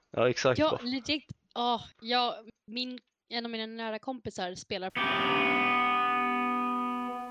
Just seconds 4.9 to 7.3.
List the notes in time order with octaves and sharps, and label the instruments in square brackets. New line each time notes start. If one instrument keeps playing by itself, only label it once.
[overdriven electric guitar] B3 G4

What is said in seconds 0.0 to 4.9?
Ja, exakt. ja, legit. Oh, ja, min, en av mina nära kompisar spelar